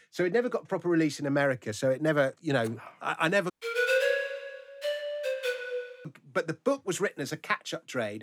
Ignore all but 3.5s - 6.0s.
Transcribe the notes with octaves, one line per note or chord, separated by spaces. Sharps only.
A#4
B4
C5
C#5
D5
C5
B4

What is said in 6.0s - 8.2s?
But the book was written as a catch-up trade.